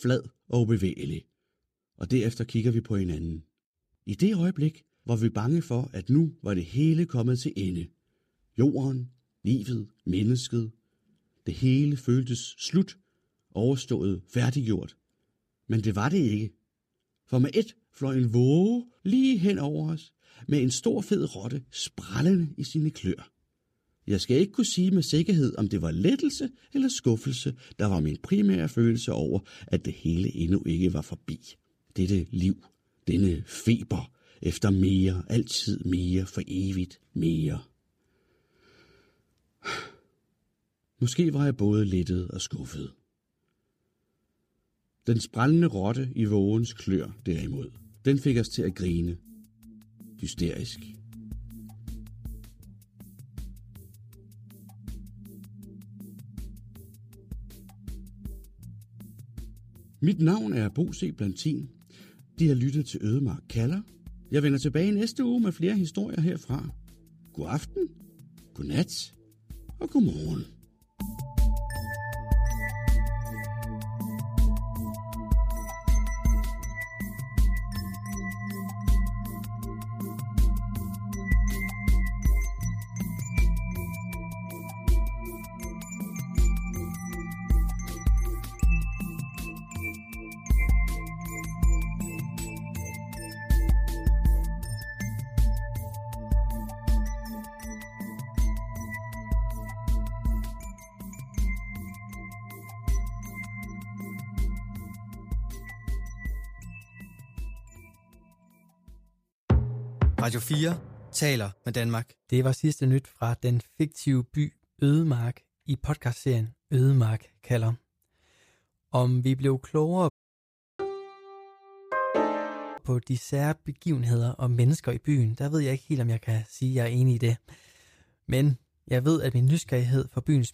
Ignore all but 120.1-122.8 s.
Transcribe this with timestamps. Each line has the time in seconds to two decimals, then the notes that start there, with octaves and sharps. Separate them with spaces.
120.79 G4
121.92 C5 D#5
122.15 A3 D4 D#4 G#4 A4